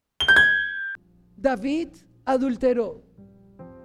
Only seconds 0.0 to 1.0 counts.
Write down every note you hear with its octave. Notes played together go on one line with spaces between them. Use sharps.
G7
G6
G#6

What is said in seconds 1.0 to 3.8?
David adulteró.